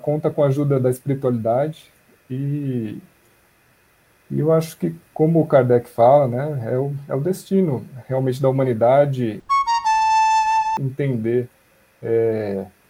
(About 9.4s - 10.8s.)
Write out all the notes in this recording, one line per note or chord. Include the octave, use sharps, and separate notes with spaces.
C#6
A#5
A5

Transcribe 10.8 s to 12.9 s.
entender é,